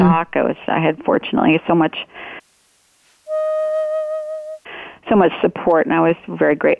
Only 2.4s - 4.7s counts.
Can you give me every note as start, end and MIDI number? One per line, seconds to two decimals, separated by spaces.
3.28 4.55 75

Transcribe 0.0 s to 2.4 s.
shock. Mm. I was, I had fortunately so much,